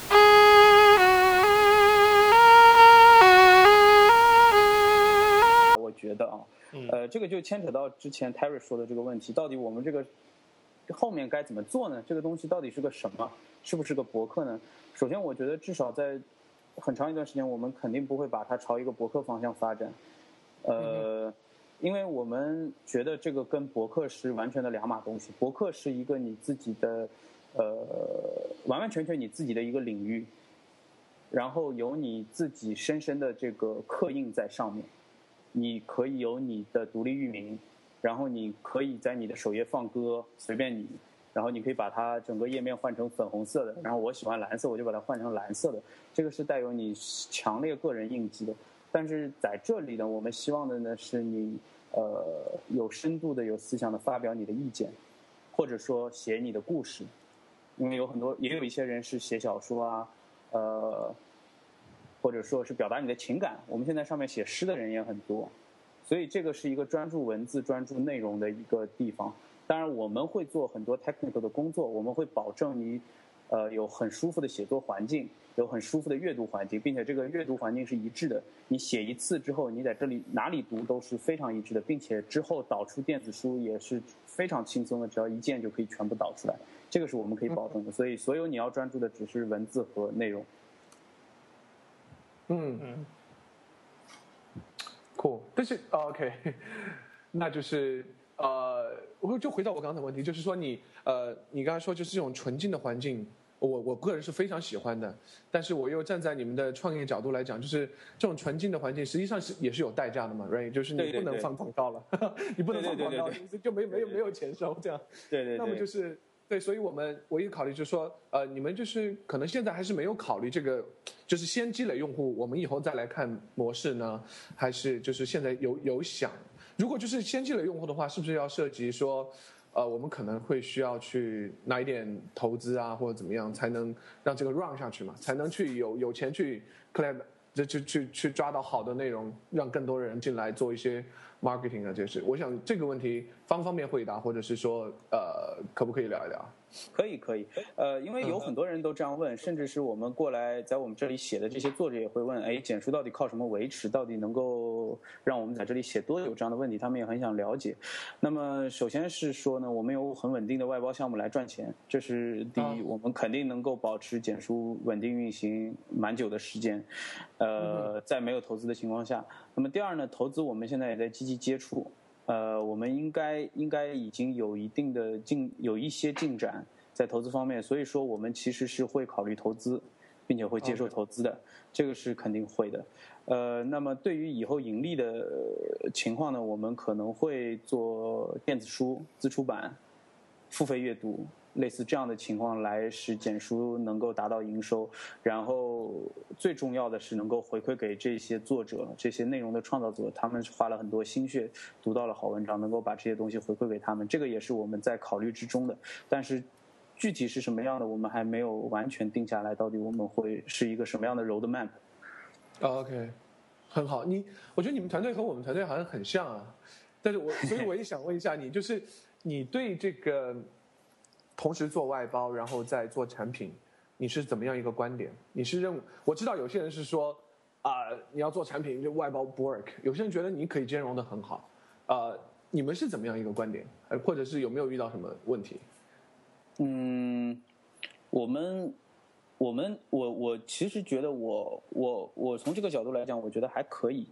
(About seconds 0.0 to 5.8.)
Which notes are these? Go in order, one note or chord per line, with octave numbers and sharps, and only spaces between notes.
G#4
F#4
G#4
A#4
A#4
F#4
G#4
A#4
G#4
A#4